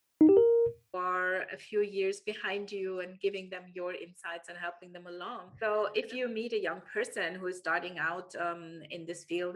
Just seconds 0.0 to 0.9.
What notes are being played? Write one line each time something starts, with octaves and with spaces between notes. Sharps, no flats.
D#4
G4
A#4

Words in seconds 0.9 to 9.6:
are a few years behind you and giving them your insights and helping them along. So, if you meet a young person who is starting out um, in this field